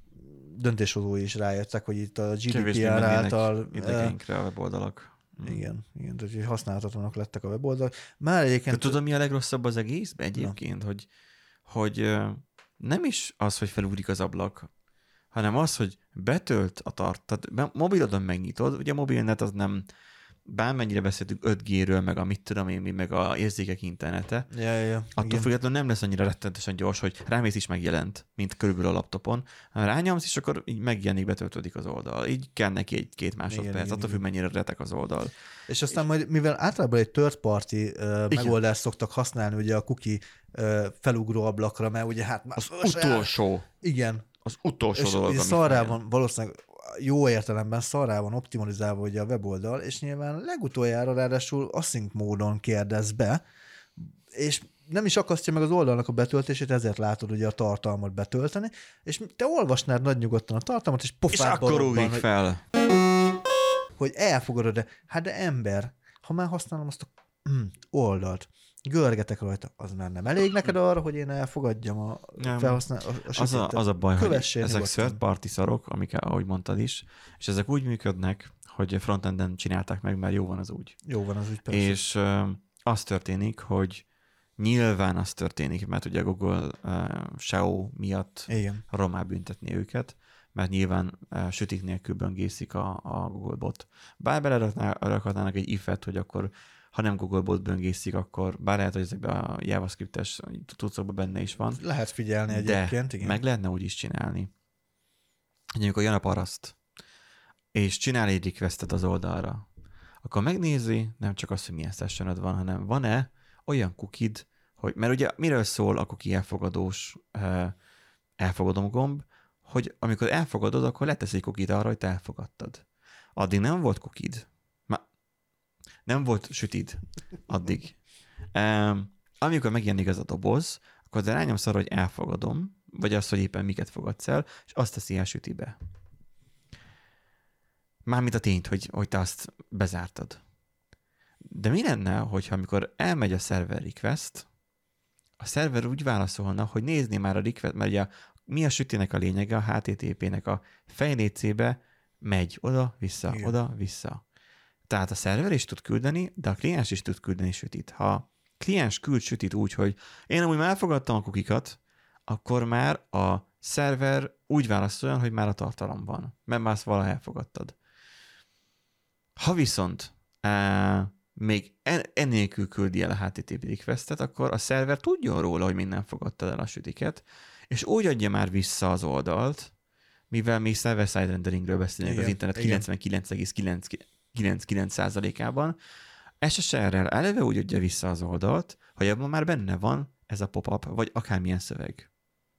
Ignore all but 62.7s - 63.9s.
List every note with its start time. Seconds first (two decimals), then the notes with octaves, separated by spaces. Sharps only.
62.74 A#3 C#4
62.89 F#3 F#4
63.45 C5 C#5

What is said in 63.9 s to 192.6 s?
hogy elfogadod de Hát de ember, ha már használom azt a mm, oldalt, görgetek rajta, az már nem elég neked arra, hogy én elfogadjam a Nem. felhasznál, a, a Az a, az a baj, hogy Kövessél ezek nyugodtan. third party szarok, amik, ahogy mondtad is, és ezek úgy működnek, hogy frontenden csinálták meg, mert jó van az úgy. Jó van az úgy persze. És ö, az történik, hogy nyilván az történik, mert ugye a Google uh, SEO miatt Igen. romá büntetni őket, mert nyilván uh, sütik nélkül böngészik a, a Google bot. Bár belerakhatnának egy if-et, hogy akkor ha nem Google bot böngészik, akkor bár lehet, hogy ezekben a JavaScript-es tudszokban benne is van, Lehet figyelni egyébként, igen. meg lehetne úgy is csinálni, hogy amikor jön a paraszt, és csinál egy requestet az oldalra, akkor megnézi nem csak azt, hogy milyen sessionod van, hanem van-e olyan kukid, hogy, mert ugye miről szól a cookie elfogadós eh, elfogadom gomb, hogy amikor elfogadod, akkor letesz egy kukid arra, hogy te elfogadtad. Addig nem volt kukid. Nem volt sütid addig. Um, amikor megjelenik ez a doboz, akkor te rányomsz arra, hogy elfogadom, vagy azt, hogy éppen miket fogadsz el, és azt teszi el sütibe. Mármint a tényt, hogy, hogy te azt bezártad. De mi lenne, hogyha amikor elmegy a server request, a szerver úgy válaszolna, hogy nézni már a request, mert ugye mi a sütinek a lényege, a HTTP-nek a fejlécébe megy oda-vissza, oda-vissza. Tehát a szerver is tud küldeni, de a kliens is tud küldeni sütit. Ha kliens küld sütit úgy, hogy én amúgy már elfogadtam a kukikat, akkor már a szerver úgy válaszoljon, hogy már a tartalom van, mert már azt valaha elfogadtad. Ha viszont e, még en- ennélkül küldi el a HTTP requestet, akkor a szerver tudjon róla, hogy minden fogadtad el a sütiket, és úgy adja már vissza az oldalt, mivel mi server-side renderingről beszélünk, igen, az internet 99,9 99%-ában. SSR-rel eleve úgy adja vissza az oldalt, hogy abban már benne van ez a pop-up, vagy akármilyen szöveg.